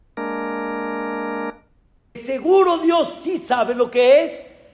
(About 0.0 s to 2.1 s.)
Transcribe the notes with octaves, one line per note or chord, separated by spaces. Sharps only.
G#3 A#3 D4 A#4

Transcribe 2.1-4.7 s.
seguro Dios sí sabe lo que es